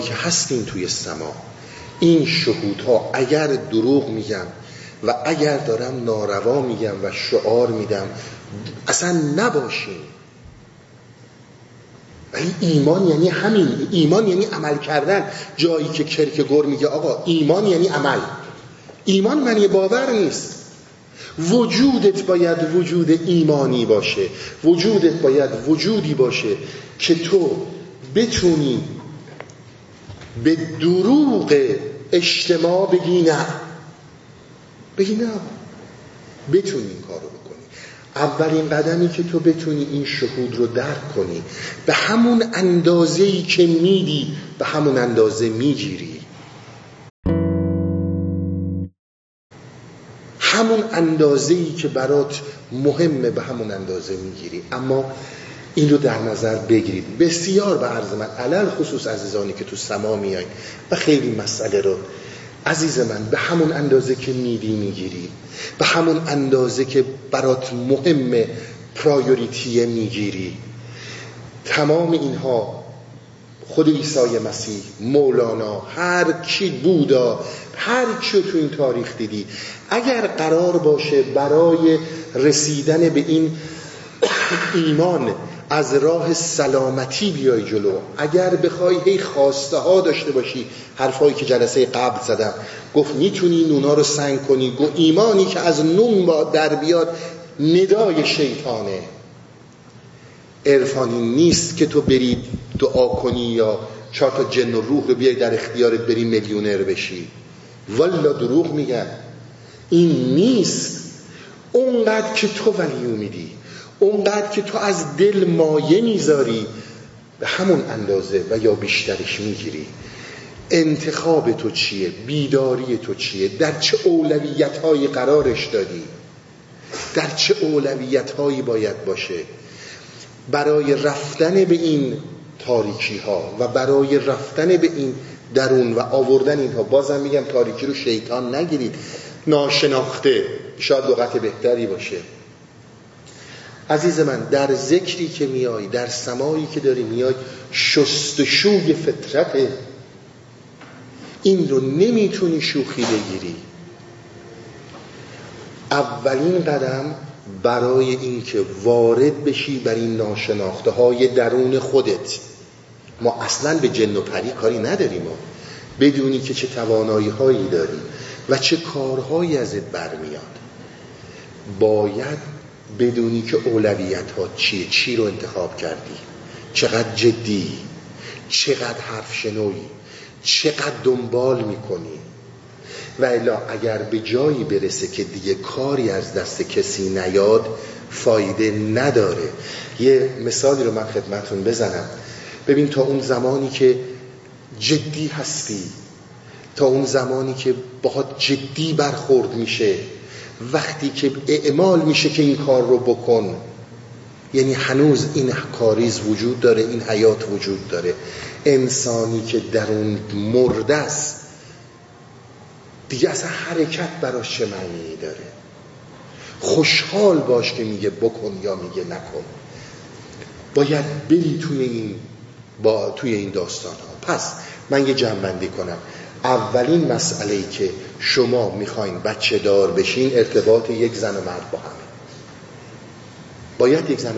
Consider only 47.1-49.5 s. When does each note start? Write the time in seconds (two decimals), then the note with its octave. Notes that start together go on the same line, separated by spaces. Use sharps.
47.26 F#2 E3